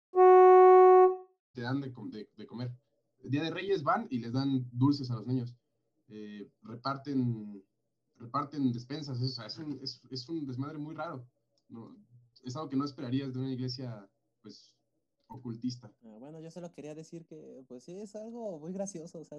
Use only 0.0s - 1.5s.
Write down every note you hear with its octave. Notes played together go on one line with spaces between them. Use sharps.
F#4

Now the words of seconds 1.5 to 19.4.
te dan de, de, comer. El Día de Reyes van y les dan dulces a los niños. Eh, reparten, reparten despensas, es, un, es, es un desmadre muy raro es algo que no esperarías de una iglesia, pues, ocultista. Ah, bueno, yo solo quería decir que, pues sí, es algo muy gracioso, o sea,